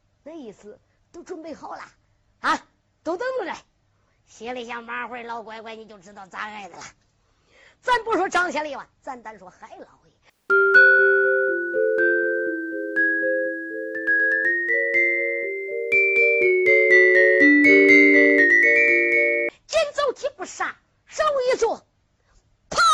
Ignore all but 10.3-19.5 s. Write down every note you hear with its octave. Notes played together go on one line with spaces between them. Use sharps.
G4 F6
C5 F#6
G4
C5
F4
A4 C5
F4 G6
A4 C5
E4
G#4 C5
E4 G#6
G#4 C5
E4
A4 C5
E4 A6
G#6
A4 C5 G#6
A6
F4 A#6
A#4 C#5 B6
F4 C7
A#4 C#5
G4
A#4 D5
G4 D7
A#4 D5 D7
F#4 C#7
A4 C#5 C7
F#4 B6
A4 C#5 A#6
D4 B6
G4 A#4 D5 C#7
D4 C7
G4 A#4 D5 B6
F4 A#6
B6
A#4 D5 C#7
D7
F4 C#7
A#4 D5 C#7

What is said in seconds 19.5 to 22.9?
紧走几步上，手一做，啪